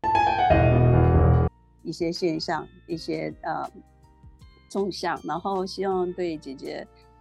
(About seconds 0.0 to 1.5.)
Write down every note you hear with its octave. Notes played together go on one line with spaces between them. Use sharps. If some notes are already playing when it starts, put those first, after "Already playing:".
A5
G#5
G5
F#5
E1 D#5 F5
B2
E2
E1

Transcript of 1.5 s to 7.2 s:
一些现象、一些呃种相，然后希望对姐姐